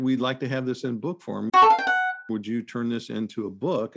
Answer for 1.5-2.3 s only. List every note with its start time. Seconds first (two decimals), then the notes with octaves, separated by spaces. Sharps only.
1.54 F#4
1.62 A4
1.70 F5
1.79 G5
1.87 F#5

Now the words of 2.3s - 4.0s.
Would you turn this into a book?